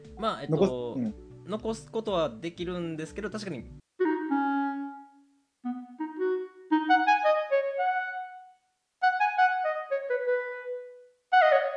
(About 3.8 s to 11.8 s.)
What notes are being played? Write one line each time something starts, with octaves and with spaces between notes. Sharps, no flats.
F#4
D#4
C#4
B3
D#4
F#4
D#4
F#5
G#5
D#5
C#5
F#5
F#5
G#5
F#5
D#5
C#5
B4
B4
F#5
D#5
C#5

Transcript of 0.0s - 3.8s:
まあえっ残と、す、うん、残すことはできるんですけど確かに